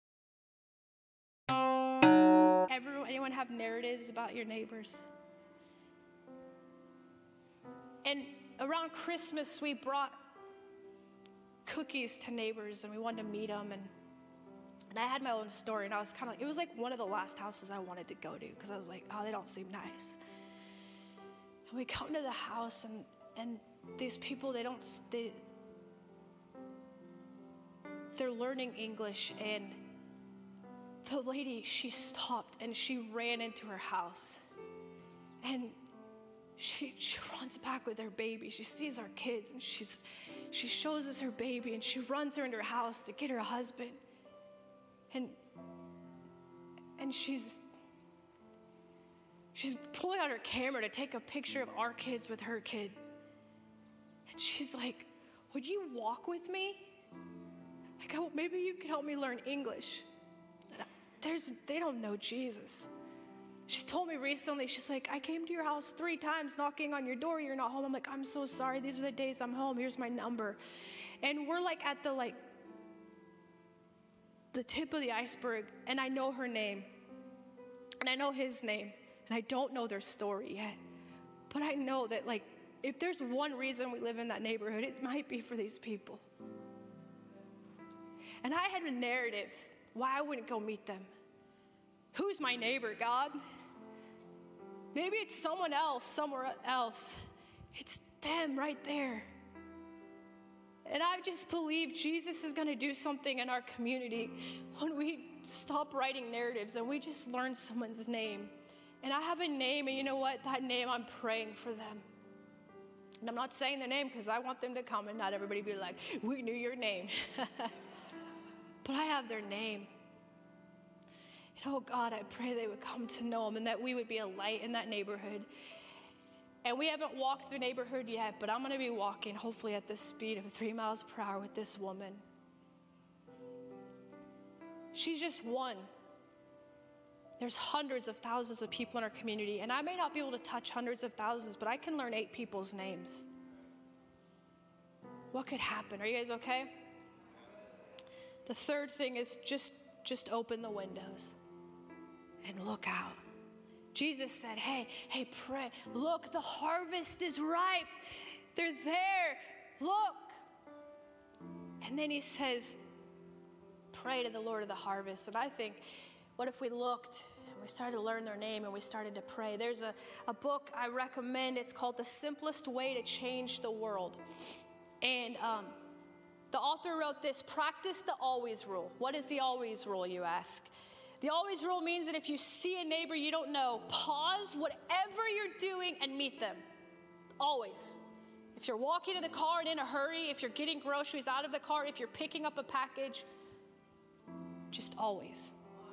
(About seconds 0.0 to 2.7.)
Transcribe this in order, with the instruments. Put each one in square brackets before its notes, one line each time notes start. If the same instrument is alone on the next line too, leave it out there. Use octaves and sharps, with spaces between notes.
[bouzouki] C4
[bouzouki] F#3 [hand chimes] D#4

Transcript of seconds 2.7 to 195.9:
Everyone, anyone have narratives about your neighbors? And around Christmas, we brought cookies to neighbors and we wanted to meet them and and I had my own story and I was kind of like it was like one of the last houses I wanted to go to because I was like oh they don't seem nice. And we come to the house and and these people they don't they they're learning English and the lady she stopped and she ran into her house. And she, she runs back with her baby. She sees our kids and she's, she shows us her baby and she runs her into her house to get her husband. And, and she's, she's pulling out her camera to take a picture of our kids with her kid. And she's like, Would you walk with me? Like, go, Maybe you could help me learn English. There's, they don't know Jesus. She told me recently, she's like, I came to your house three times knocking on your door. You're not home. I'm like, I'm so sorry. These are the days I'm home. Here's my number. And we're like at the like the tip of the iceberg, and I know her name. And I know his name. And I don't know their story yet. But I know that like if there's one reason we live in that neighborhood, it might be for these people. And I had a narrative why I wouldn't go meet them. Who's my neighbor, God? Maybe it's someone else, somewhere else. It's them right there. And I just believe Jesus is going to do something in our community when we stop writing narratives and we just learn someone's name. And I have a name, and you know what? That name, I'm praying for them. And I'm not saying their name because I want them to come and not everybody be like, we knew your name. but I have their name. And oh God, I pray they would come to know Him and that we would be a light in that neighborhood. And we haven't walked the neighborhood yet, but I'm going to be walking, hopefully, at the speed of three miles per hour with this woman. She's just one. There's hundreds of thousands of people in our community, and I may not be able to touch hundreds of thousands, but I can learn eight people's names. What could happen? Are you guys okay? The third thing is just just open the windows and look out. Jesus said, Hey, hey, pray. Look, the harvest is ripe. They're there. Look. And then he says, Pray to the Lord of the harvest. And I think, what if we looked and we started to learn their name and we started to pray? There's a, a book I recommend. It's called The Simplest Way to Change the World. And um, the author wrote this practice the always rule. What is the always rule, you ask? The always rule means that if you see a neighbor you don't know, pause whatever you're doing and meet them. Always. If you're walking to the car and in a hurry, if you're getting groceries out of the car, if you're picking up a package, just always.